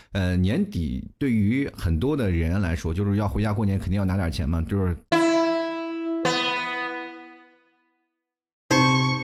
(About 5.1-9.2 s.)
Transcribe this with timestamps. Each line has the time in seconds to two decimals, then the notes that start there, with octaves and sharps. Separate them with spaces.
5.12 E4
6.25 B3
8.71 C3 D#4 C5 C#6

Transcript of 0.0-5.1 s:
呃，年底对于很多的人来说，就是要回家过年，肯定要拿点钱嘛，就是。